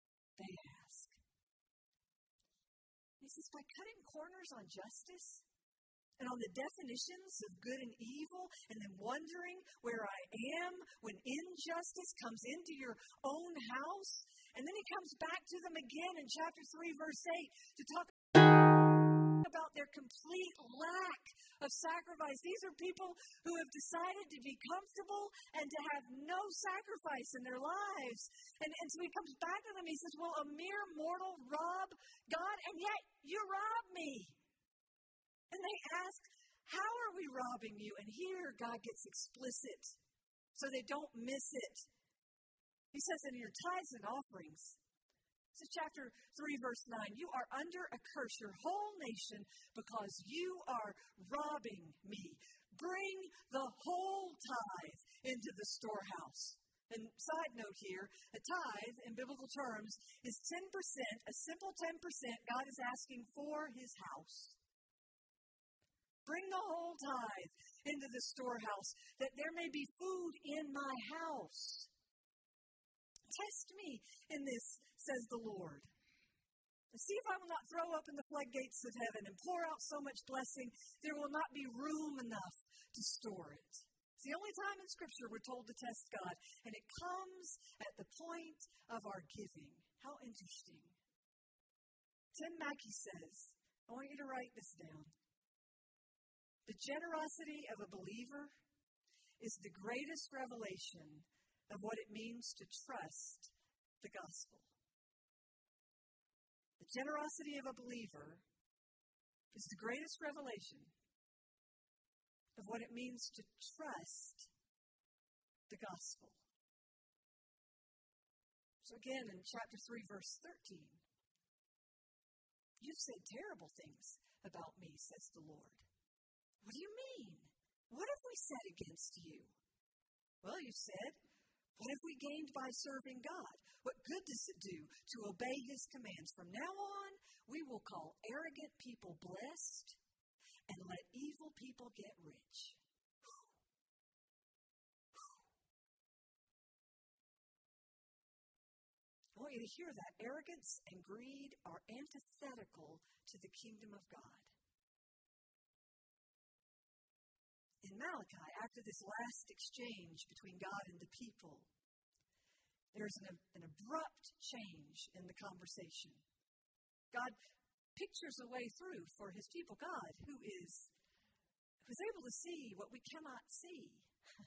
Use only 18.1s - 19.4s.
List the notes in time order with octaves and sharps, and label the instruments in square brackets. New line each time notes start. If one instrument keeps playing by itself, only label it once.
[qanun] D#3 F#4 G#4 B5